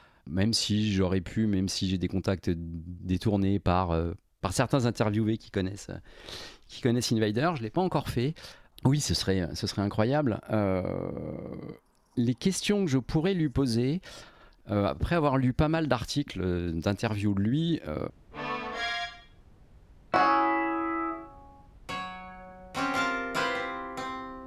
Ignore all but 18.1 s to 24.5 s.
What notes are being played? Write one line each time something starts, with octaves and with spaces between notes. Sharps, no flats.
D3 A3 B3
F5 C6 D6 G#6 A#6 C7
C#4 E4 F#4 G#4
F#3 C#5
F#3 C4 C#4 G4
C4 F4 A#4 A5
E4 F4 G4 B4 C5
C4
C4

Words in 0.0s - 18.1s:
même si j'aurais pu, même si j'ai des contacts détournés par, euh, par certains interviewés qui connaissent, qui connaissent Invader, je ne l'ai pas encore fait. Oui, ce serait, ce serait incroyable. Euh, les questions que je pourrais lui poser, euh, après avoir lu pas mal d'articles, d'interviews de lui,